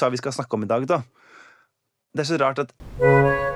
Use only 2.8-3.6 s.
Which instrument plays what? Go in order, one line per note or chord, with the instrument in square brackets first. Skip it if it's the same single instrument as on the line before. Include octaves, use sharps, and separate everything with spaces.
[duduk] C#3 [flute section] B4
[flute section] C#5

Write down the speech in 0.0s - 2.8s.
sa vi skal snakke om i dag, da. Det er så rart at